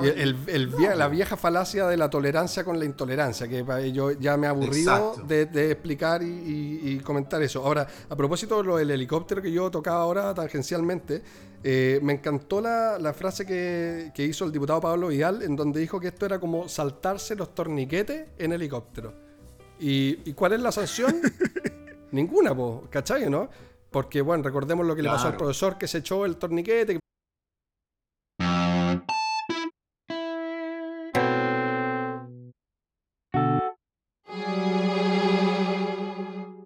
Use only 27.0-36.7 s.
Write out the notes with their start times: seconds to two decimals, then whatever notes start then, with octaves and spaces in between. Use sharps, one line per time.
28.40 F2
29.09 A5
29.50 E4
30.10 E4
31.15 B2 C4 A4 C#5
33.34 B2 D3 F#4 A4
34.30 F#3 G3 G#4